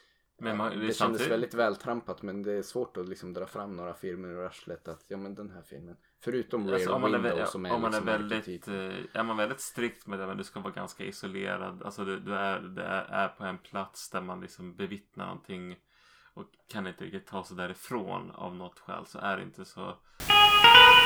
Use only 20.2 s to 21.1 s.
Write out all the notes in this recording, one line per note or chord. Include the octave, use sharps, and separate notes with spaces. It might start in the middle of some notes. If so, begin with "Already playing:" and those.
G#4
A#4
B4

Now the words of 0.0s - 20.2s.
men man, det det är kändes samtidigt, väldigt vältrampat men det är svårt att liksom dra fram några filmer ur arslet att ja men den här filmen. Förutom Rear Alltså, är, Window vä- som är om man är liksom väldigt, arketyp. eh, är man väldigt strikt med det, men du ska vara ganska isolerad. Alltså du, du, är, du är, är på en plats där man liksom bevittnar någonting och kan inte riktigt ta sig därifrån av något skäl så är det inte så